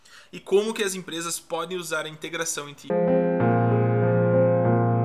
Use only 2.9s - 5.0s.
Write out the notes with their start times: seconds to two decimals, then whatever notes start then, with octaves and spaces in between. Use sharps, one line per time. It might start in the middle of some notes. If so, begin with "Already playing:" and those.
Already playing: F3 G#3
3.08 C4
3.40 A#2
3.71 G#3
4.02 F3
4.33 C4
4.65 A#2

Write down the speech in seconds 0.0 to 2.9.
e como que as empresas podem usar a integração entre